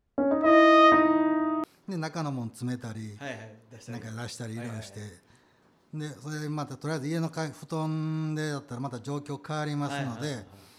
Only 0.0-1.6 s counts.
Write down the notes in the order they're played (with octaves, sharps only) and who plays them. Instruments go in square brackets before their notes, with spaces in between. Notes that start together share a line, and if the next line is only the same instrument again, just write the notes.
[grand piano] C#4
D#4
[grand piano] E4 [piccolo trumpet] D#5
[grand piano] D#4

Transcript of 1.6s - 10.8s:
で中のもん詰めたり、はいはい。出したなんりか出したりいろいろして、はいはいでそれでまたとりあえず家のかい布団でだったらまた状況変わりますので、はいはいはい。